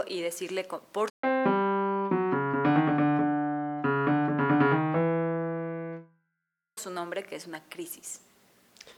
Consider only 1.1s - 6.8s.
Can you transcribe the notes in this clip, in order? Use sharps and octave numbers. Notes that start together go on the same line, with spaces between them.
C4
G3
F#3
C#3
C#3
D3
D#3
D3
D3
D3
C#3
D3
D3
C#3
D3
C#3
D#3
E3